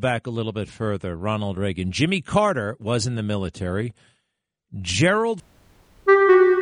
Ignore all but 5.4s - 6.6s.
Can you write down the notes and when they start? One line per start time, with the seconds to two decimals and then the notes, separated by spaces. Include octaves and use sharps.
6.08 G4
6.28 F#4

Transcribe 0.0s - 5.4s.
back a little bit further. Ronald Reagan. Jimmy Carter was in the military. Gerald